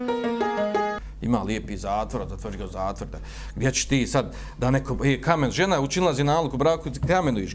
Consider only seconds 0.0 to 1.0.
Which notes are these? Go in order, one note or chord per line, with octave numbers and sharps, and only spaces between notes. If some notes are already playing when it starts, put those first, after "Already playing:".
Already playing: B3
A#4
A#3
G#4
G#3
G#4